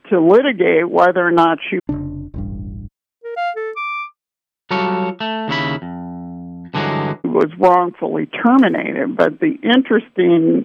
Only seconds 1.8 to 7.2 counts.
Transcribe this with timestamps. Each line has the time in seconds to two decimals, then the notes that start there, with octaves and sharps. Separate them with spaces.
1.89 F1 B1 C#3 D4
2.34 E1 A1 G2
3.24 A#4
3.37 F5
3.56 A4
3.77 D6
4.71 F#3 G3 F4 A4 C#5
5.20 A3
5.48 D#2 C#3 E4 B5
5.82 F2
6.74 G2 D3 E3 F#3 G#3